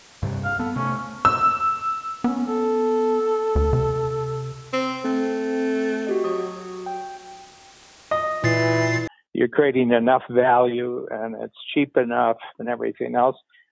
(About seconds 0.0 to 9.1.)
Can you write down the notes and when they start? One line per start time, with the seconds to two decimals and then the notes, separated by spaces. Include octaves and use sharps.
0.23 G2 C3 G3
0.44 F5
0.60 B3 A4
0.76 C3 A3 C#4
1.25 E6
2.24 B3 C#4
2.47 A4
3.56 D2
3.73 C3
4.73 C4
5.05 A3 C4
6.07 F#4 G4 D#5
6.24 F#3 D#6
6.86 G5
8.11 D#5
8.44 A#2 E3 A6 C7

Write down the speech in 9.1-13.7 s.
you're creating enough value and it's cheap enough and everything else,